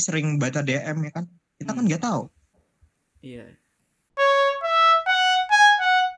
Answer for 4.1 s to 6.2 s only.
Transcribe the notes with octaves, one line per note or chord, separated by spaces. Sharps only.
C#5
E5
F#5
G#5
F#5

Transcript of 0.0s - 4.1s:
sering baca DM ya kan? Kita kan Hmm. nggak tahu. Iya.